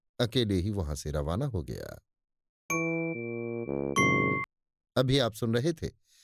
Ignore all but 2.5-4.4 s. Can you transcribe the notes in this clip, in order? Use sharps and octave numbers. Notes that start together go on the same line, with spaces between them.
E3 C#6 D7
A#2
C#2
G#1 F#2 A#2 C#3 C#6 C7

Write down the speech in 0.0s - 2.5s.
अकेले ही वहाँ से रवाना हो गया।